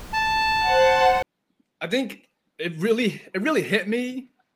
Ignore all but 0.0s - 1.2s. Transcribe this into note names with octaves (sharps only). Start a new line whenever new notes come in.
A5
C5 F#5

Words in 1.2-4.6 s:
I think it really it really hit me